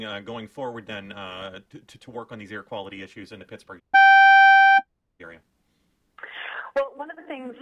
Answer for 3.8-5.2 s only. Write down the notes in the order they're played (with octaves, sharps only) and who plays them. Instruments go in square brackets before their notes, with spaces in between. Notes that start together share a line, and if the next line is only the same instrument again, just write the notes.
[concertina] G5